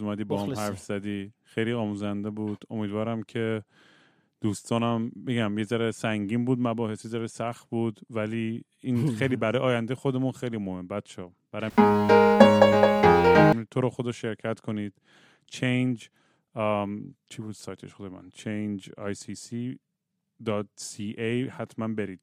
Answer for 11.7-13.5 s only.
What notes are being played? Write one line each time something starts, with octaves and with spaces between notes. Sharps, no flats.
G#2 G#4
G#3 A#4
G#2 C#5
C#5
G#3
C#5
F2 G#4
A#4
D#3 G#3